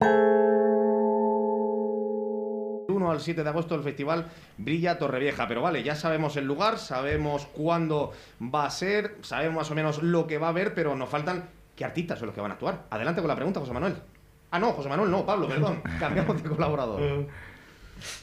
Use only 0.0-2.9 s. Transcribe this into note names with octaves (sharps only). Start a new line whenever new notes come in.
A3 G#4 C5 G#5